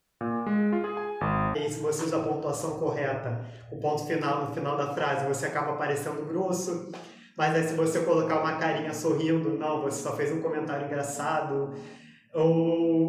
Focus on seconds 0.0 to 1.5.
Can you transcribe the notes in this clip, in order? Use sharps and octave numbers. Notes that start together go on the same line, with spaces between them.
A#2
G#3
F4
G#4
G#5
G#1